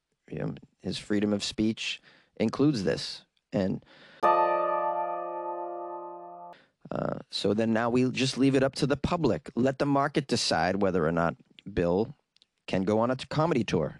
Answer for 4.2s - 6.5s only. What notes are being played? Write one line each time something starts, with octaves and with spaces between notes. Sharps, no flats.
F3 D5 D#5 A5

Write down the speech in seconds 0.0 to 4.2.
You know, his freedom of speech includes this, and